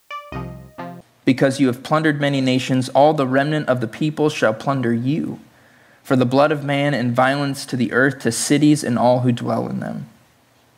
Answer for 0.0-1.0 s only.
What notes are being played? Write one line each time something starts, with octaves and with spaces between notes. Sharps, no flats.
D5
C2 C3 F3 D#5
C3 F3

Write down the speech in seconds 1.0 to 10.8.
Because you have plundered many nations, all the remnant of the people shall plunder you. For the blood of man and violence to the earth, to cities and all who dwell in them.